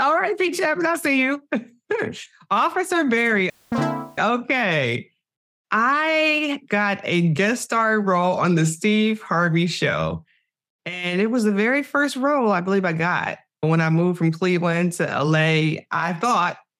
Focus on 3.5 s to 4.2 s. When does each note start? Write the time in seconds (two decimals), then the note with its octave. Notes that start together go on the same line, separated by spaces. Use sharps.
3.72 A#3
3.75 C4
3.78 D3
3.81 E4